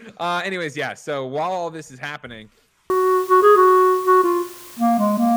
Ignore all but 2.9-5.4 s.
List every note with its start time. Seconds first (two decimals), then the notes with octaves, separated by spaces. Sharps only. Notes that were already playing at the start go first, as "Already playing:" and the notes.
Already playing: F#4
3.29 F#4
3.43 G#4
3.56 F#4
4.05 F#4
4.24 F4
4.79 A#3
4.99 G#3
5.18 A#3